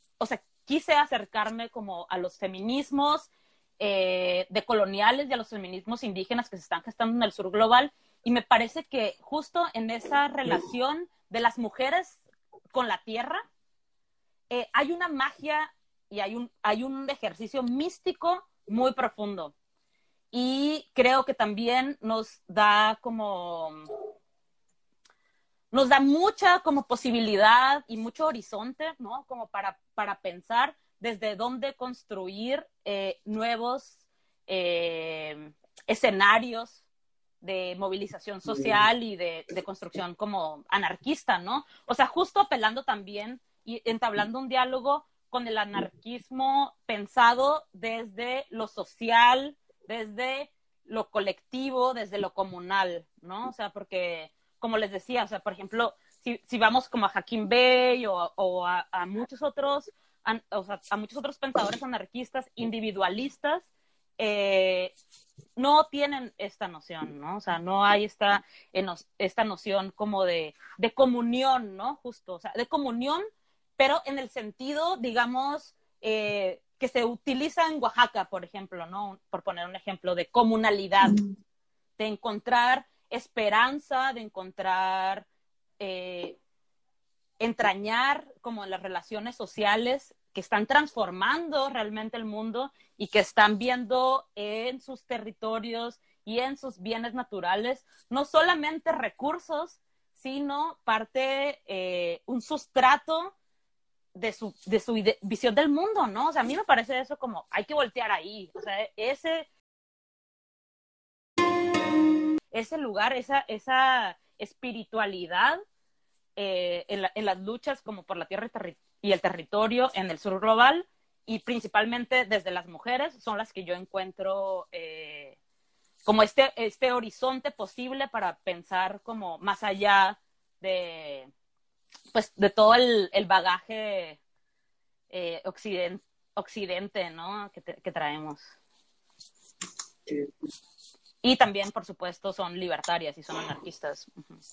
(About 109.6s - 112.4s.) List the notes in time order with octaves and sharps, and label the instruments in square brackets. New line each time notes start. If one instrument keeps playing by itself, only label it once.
[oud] F4
D#4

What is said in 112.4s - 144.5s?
ese lugar, esa, esa espiritualidad eh, en, la, en, las luchas como por la tierra y el territorio en el sur global y principalmente desde las mujeres son las que yo encuentro eh, como este, este horizonte posible para pensar como más allá de, pues, de todo el, el bagaje eh, occident, occidente ¿no? que, te, que traemos. Y también, por supuesto, son libertarias y son anarquistas.